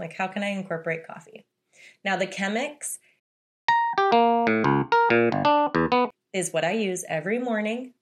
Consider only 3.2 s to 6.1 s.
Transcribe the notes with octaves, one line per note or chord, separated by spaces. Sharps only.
A#5
G4
A#3
A2
C#2
A#4
A#2
G1
D4
E2
B3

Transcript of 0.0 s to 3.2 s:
Like, how can I incorporate coffee? Now, the Chemex